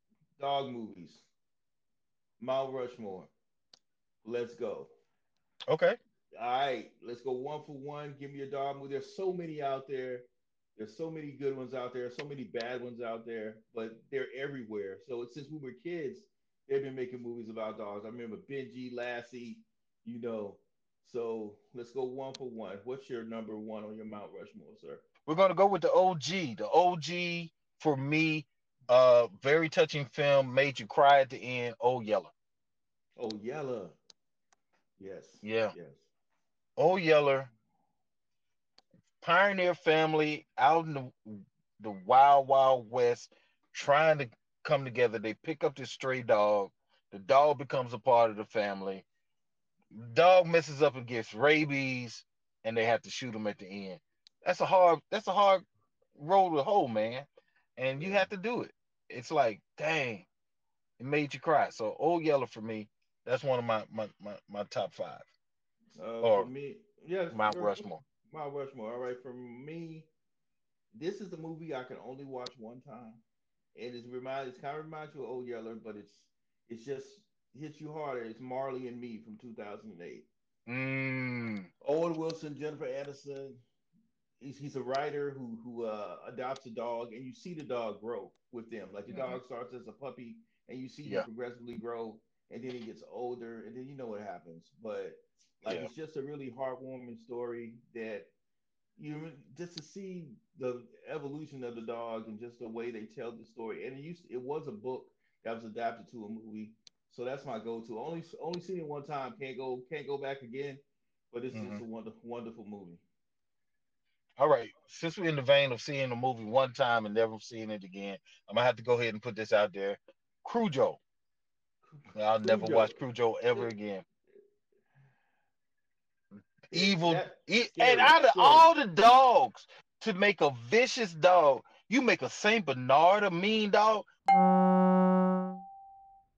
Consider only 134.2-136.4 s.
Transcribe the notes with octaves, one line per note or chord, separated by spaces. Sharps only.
F#3 G5